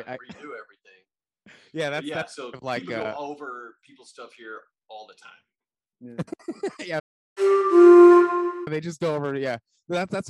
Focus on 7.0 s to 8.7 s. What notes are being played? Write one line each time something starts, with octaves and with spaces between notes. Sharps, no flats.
G4
F4